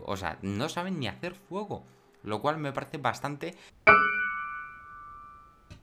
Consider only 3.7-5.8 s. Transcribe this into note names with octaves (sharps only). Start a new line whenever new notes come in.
D6 E6 F#6 C#7 D7